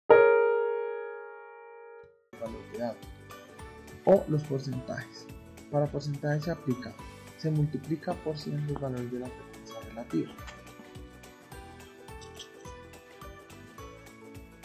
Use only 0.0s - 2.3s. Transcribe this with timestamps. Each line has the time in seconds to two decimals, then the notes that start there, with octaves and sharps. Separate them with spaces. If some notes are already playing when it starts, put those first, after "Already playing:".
0.09 G#4 A#4 C#5